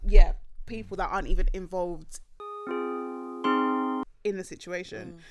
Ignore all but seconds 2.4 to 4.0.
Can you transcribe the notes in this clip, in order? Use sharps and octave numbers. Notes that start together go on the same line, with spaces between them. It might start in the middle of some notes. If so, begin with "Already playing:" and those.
Already playing: G#4 D#6
C4 F4 G#4
C4 D#4 G#4 C6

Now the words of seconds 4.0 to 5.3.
in the situation.